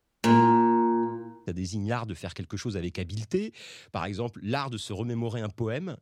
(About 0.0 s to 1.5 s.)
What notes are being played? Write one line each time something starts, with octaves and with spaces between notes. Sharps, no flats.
A#2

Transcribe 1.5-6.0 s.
ça désigne l'art de faire quelque chose avec habileté. Par exemple, l'art de se remémorer un poème.